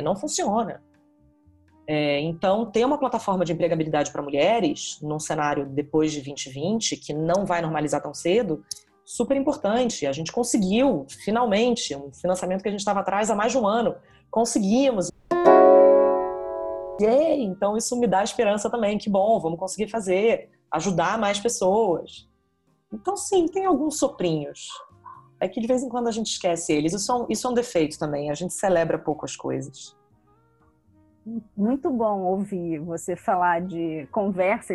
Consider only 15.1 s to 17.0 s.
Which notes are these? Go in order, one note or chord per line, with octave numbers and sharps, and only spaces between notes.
F4
G#3 C#4 E4 F#4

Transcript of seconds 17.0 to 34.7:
e então isso me dá esperança também. Que bom, vamos conseguir fazer, ajudar mais pessoas. Então, sim, tem alguns soprinhos. É que de vez em quando a gente esquece eles. Isso é um, isso é um defeito também. A gente celebra pouco as coisas. Muito bom ouvir você falar de conversa